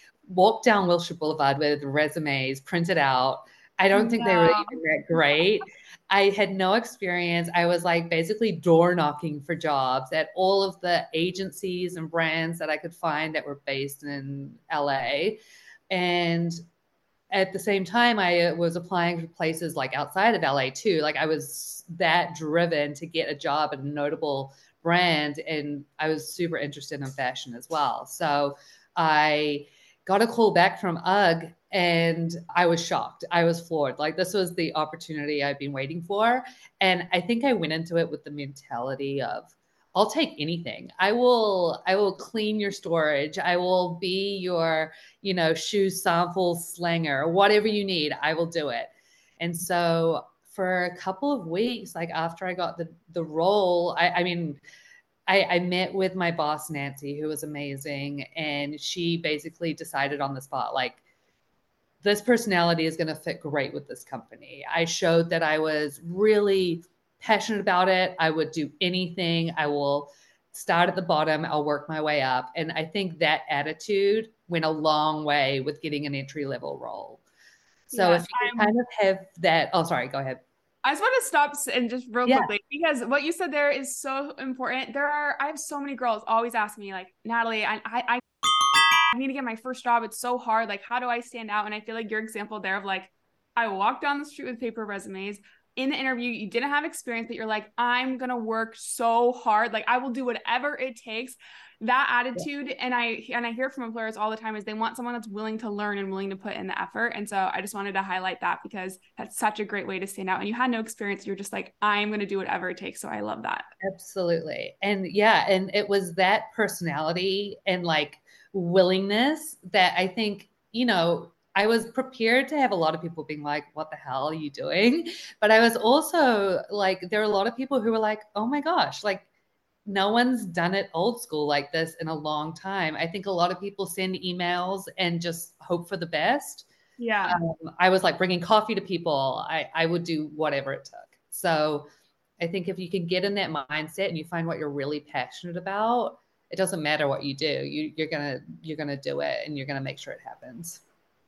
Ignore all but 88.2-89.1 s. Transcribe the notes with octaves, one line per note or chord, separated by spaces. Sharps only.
C#6 D#6 C7 G7
C#6
A#5 D#6 G#6 B6 E7 G7
B5 D7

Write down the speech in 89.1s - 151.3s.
need to get my first job. It's so hard. Like, how do I stand out? And I feel like your example there of like, I walked down the street with paper resumes. In the interview, you didn't have experience, but you're like, I'm going to work so hard. Like, I will do whatever it takes. That attitude yeah. and i and i hear from employers all the time is they want someone that's willing to learn and willing to put in the effort. And so i just wanted to highlight that because that's such a great way to stand out. And you had no experience. You're just like i'm going to do whatever it takes. So i love that. Absolutely. And yeah and it was that personality and like willingness that i think you know I was prepared to have a lot of people being like, What the hell are you doing? But I was also like, there are a lot of people who were like, Oh my gosh, like no one's done it old school like this in a long time. I think a lot of people send emails and just hope for the best. Yeah. Um, I was like bringing coffee to people. I, I would do whatever it took. So I think if you can get in that mindset and you find what you're really passionate about, it doesn't matter what you do. You, you're gonna you're gonna do it and you're gonna make sure it happens.